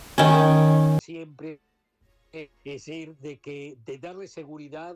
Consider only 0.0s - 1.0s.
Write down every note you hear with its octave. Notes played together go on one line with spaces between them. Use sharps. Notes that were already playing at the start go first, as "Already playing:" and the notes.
D#3 C#4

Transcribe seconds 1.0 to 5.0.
siempre, es decir, de que de darles seguridad